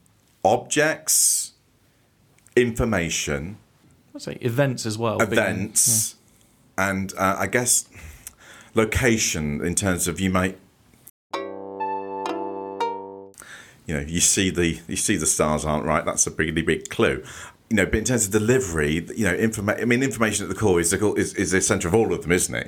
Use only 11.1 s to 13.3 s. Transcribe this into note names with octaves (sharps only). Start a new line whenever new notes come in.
G2 E4 G4 C#5
A5
E4 F4
A#4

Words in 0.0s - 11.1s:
objects, information, I'd say events as well. being- events, and uh, I guess location in terms of you might